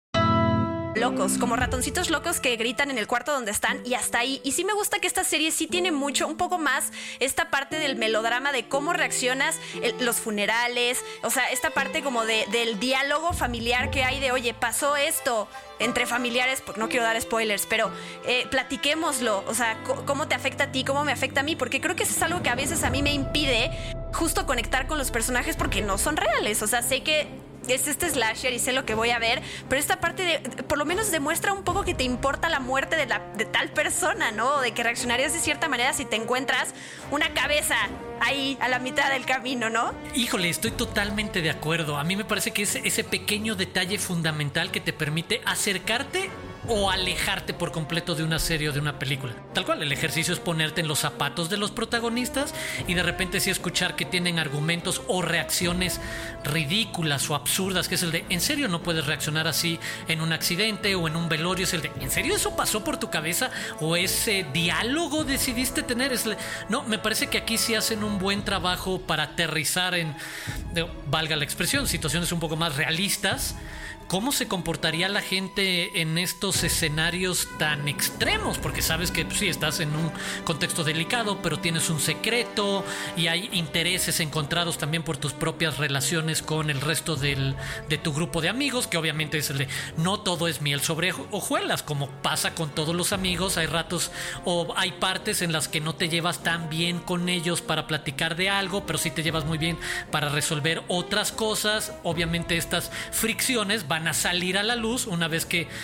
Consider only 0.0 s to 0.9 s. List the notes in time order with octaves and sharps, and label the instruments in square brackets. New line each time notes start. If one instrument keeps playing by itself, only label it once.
[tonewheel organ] F#2 A2 C3 [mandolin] E4